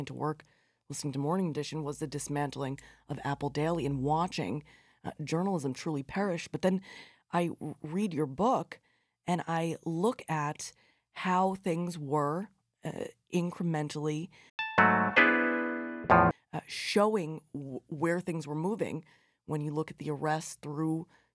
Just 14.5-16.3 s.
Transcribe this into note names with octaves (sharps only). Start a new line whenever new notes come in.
A5
G#2 F#3 A3 F#4
B3 D4 E4 G#4 B4 C5
E2 A2 F3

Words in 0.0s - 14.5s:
into work, listening to Morning Edition, was the dismantling of Apple Daily and watching uh, journalism truly perish. But then I read your book and I look at how things were uh, incrementally